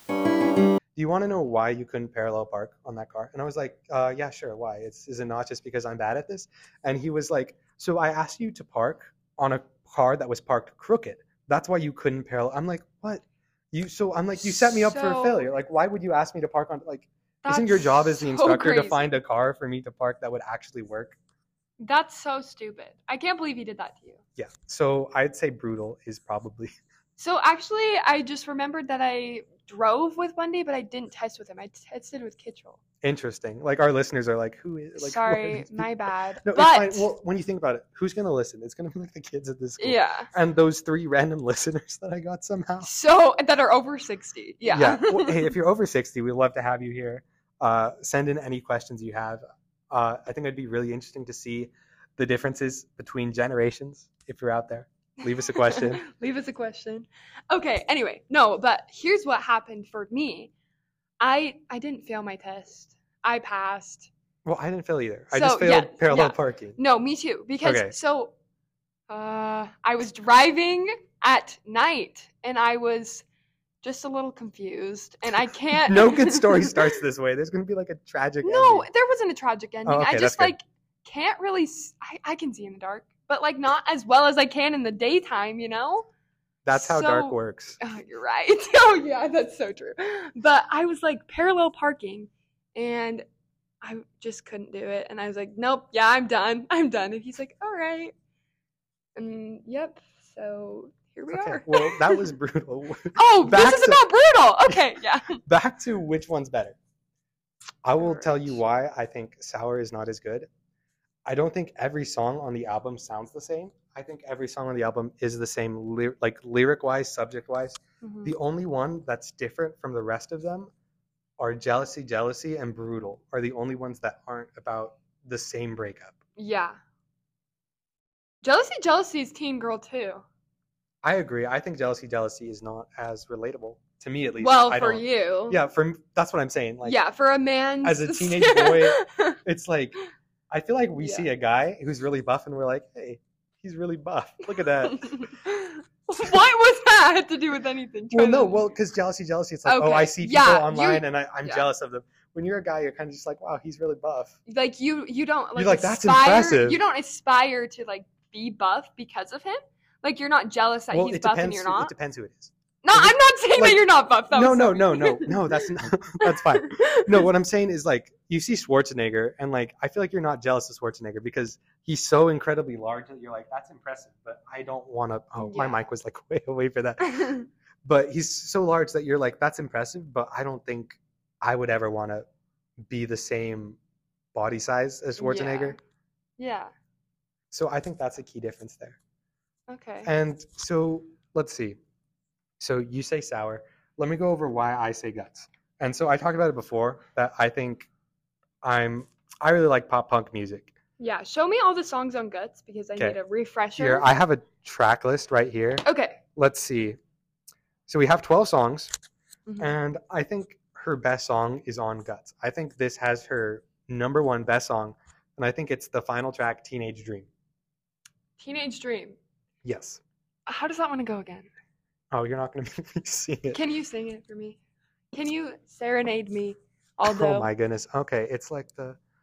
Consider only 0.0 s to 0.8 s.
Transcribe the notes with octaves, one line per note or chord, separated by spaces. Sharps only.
G2 C#4
E4
C#4
G3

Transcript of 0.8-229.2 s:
do you want to know why you couldn't parallel park on that car?" And I was like, uh, "Yeah, sure. Why? It's is it not just because I'm bad at this?" And he was like, "So I asked you to park on a car that was parked crooked. That's why you couldn't parallel." I'm like, "What?" You so I'm like, "You set me up for a failure. Like, why would you ask me to park on like?" Isn't your job as the so instructor to find a car for me to park that would actually work? That's so stupid. I can't believe he did that to you. Yeah. So I'd say brutal is probably So actually, I just remembered that I drove with Wendy, but I didn't test with him. I tested with Kitchell. interesting. Like our listeners are like, who is like? Sorry, these my bad. No, but it's fine. Well, when you think about it, who's gonna listen? It's gonna be like the kids at this school. yeah. And those three random listeners that I got somehow. So that are over sixty. Yeah. Yeah. Well, hey, if you're over 60, we'd love to have you here. Uh, send in any questions you have. Uh, I think it'd be really interesting to see the differences between generations if you're out there. Leave us a question. Leave us a question. Okay, anyway, no, but here's what happened for me. I I didn't fail my test. I passed. Well, I didn't fail either. I So, just failed yeah, parallel yeah. parking. No, me too. Because Okay. so uh I was driving at night and I was just a little confused and I can't No good story starts this way. There's going to be like a tragic No, ending. there wasn't a tragic ending. Oh, okay, I just good. like can't really I, I can see in the dark, but like not as well as I can in the daytime, you know? That's how dark works. Oh, you're right. Oh, yeah, that's so true. But I was like parallel parking and I just couldn't do it. And I was like, nope, yeah, I'm done. I'm done. And he's like, all right. And yep, so here we Okay, are. well, that was brutal. oh, back this is to- about brutal. Okay, yeah. Back to which one's better. I will tell you why I think Sour is not as good. I don't think every song on the album sounds the same. I think every song on the album is the same, ly- like lyric wise, subject wise. Mhm. The only one that's different from the rest of them are Jealousy, Jealousy, and Brutal, are the only ones that aren't about the same breakup. Yeah. Jealousy, jealousy is teen girl too. I agree. I think Jealousy, Jealousy is not as relatable to me, at least. Well, I for don't- you. Yeah, for that's what I'm saying. Like, yeah, for a man. as a teenage boy, it's like I feel like we Yeah. see a guy who's really buff, and we're like, hey, he's really buff. Look at that. what was that had to do with anything? well, no, well, because jealousy, jealousy. It's like, oh, I see people yeah, you- online, and I, I'm yeah. jealous of them. When you're a guy, you're kind of just like, wow, he's really buff. like you you don't like, like, "That's aspire, impressive." You don't aspire to like be buff because of him. Like you're not jealous that well, he's buff depends. and you're not. It depends who it is. No, I'm not saying like- that you're not buff. That no, no, no, no, no. That's not, that's fine. No, what I'm saying is like you see Schwarzenegger, and like I feel like you're not jealous of Schwarzenegger because he's so incredibly large that you're like, that's impressive. But I don't want to. Oh, my mic was like way away for that. But he's so large that you're like, that's impressive. But I don't think I would ever want to be the same body size as Schwarzenegger. yeah. So I think that's a key difference there. Okay. And so let's see. So you say sour. Let me go over why I say guts. And so I talked about it before that I think I'm I really like pop punk music. yeah. Show me all the songs on Guts because I Okay. need a refresher. Here I have a track list right here. okay. Let's see. So we have 12 songs Mhm. and I think her best song is on Guts. I think this has her number one best song and I think it's the final track Teenage Dream. Teenage Dream. Yes. How does that want to go again? Oh, you're not going to make me sing it. Can you sing it for me? Can you serenade me? Although Oh my goodness. Okay, it's like the